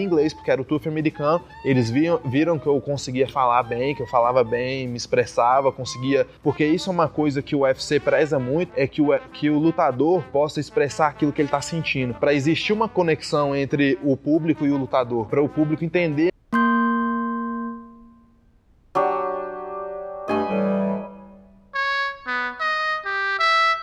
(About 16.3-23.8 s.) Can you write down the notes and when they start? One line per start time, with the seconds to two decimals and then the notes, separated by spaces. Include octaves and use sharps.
16.53 A#3 C6 G6
18.95 F#3 D4 G4
20.28 G2 A3 D#5 G#5 B5
20.48 A2 E3 G3
21.74 C#5
22.27 B3
22.60 D#5
23.05 G4
23.39 E5